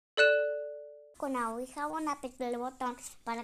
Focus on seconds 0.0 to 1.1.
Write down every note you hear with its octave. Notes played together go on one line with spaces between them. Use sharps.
A4 D5 F#6 E7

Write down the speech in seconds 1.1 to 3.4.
con agua y jabón, apretó el botón para